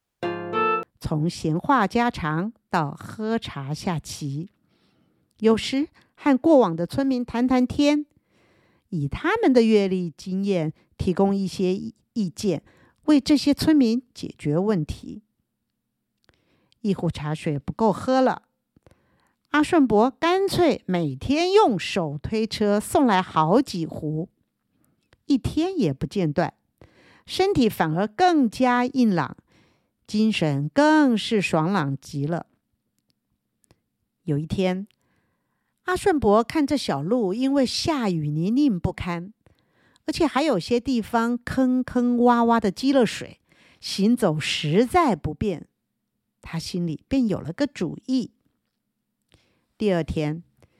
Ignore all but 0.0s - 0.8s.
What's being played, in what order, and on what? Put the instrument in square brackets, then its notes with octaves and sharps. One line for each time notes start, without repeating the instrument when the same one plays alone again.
[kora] G#2 F3 F5
[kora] A#3 [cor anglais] A4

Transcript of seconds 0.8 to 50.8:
从闲话家常到喝茶下棋，有时和过往的村民谈谈天，以他们的阅历经验提供一些意见，为这些村民解决问题。一壶茶水不够喝了，阿顺伯干脆每天用手推车送来好几壶。一天也不间断，身体反而更加硬朗，精神更是爽朗极了。有一天，阿顺伯看这小路因为下雨泥泞不堪，而且还有些地方坑坑洼洼的积了水，行走实在不便。他心里便有了个主意。第二天，